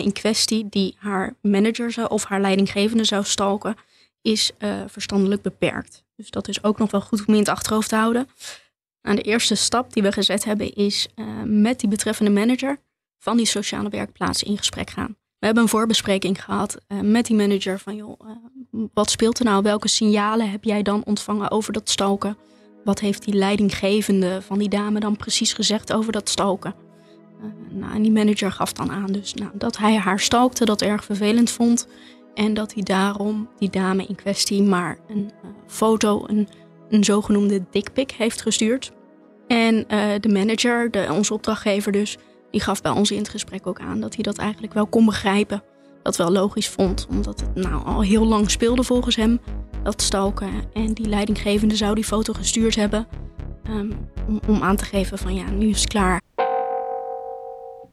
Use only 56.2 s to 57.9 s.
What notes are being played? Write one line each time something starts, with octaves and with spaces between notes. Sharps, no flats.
A#4 C5 F#5 G5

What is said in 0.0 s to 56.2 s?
in kwestie die haar manager zou, of haar leidinggevende zou stalken, is uh, verstandelijk beperkt. Dus dat is ook nog wel goed om in het achterhoofd te houden. Nou, de eerste stap die we gezet hebben is uh, met die betreffende manager van die sociale werkplaats in gesprek gaan. We hebben een voorbespreking gehad uh, met die manager van joh, wat speelt er nou? Welke signalen heb jij dan ontvangen over dat stalken? Wat heeft die leidinggevende van die dame dan precies gezegd over dat stalken? Nou, die manager gaf dan aan dus, nou, dat hij haar stalkte, dat erg vervelend vond. En dat hij daarom die dame in kwestie maar een foto, een, een zogenoemde dickpic heeft gestuurd. En de manager, de, onze opdrachtgever dus, die gaf bij ons in het gesprek ook aan dat hij dat eigenlijk wel kon begrijpen. Dat wel logisch vond, omdat het nou al heel lang speelde volgens hem, dat stalken. En die leidinggevende zou die foto gestuurd hebben um, om, om, aan te geven van ja, nu is het klaar,